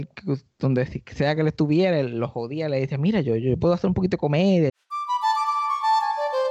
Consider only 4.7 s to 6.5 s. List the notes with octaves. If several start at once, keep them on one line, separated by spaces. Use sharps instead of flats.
D6
B5
A5
D6
D6
C#6
A5
G#5
D5
C5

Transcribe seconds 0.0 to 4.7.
él, donde sea que él estuviera, él los jodía, le decía, mira, yo, yo puedo hacer un poquito de comedia,